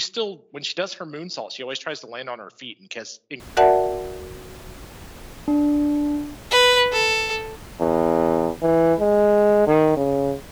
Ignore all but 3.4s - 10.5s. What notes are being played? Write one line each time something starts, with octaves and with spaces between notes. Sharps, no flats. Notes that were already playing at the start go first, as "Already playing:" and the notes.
F#4 A#4 D5 E5 F#5 A5
D4
B4
A4
E2
E3
G#3
D#3
C#3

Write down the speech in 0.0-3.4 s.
still, when she does her moonsault, she always tries to land on her feet in case in